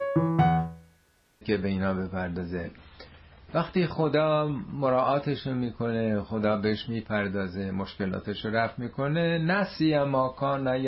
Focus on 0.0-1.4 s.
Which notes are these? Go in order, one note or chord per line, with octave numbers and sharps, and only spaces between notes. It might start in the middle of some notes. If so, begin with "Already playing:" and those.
Already playing: C#5
E3
E2 F#5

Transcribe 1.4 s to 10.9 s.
که به اینا بپردازه. وقتی خدا مراعاتش می‌کنه خدا بهش می‌پردازه مشکلاتش رو رفت می‌کنه نسی ما کان